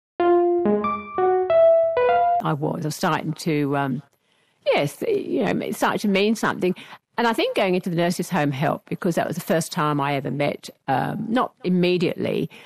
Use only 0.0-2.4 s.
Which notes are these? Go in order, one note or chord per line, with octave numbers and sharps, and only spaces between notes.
F4
G#3
D6
F#4
E5
B4
F5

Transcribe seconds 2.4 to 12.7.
I was. I was starting to um, yes, you know, it started to mean something. And I think going into the nurses' home helped because that was the first time I ever met, um, not immediately,